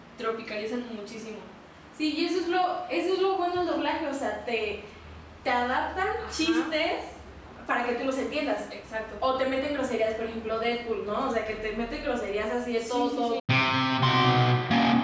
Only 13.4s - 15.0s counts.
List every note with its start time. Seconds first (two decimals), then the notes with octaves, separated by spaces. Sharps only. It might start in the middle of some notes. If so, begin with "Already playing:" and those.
13.49 C3
14.03 B2 C6
14.71 A#3 C#4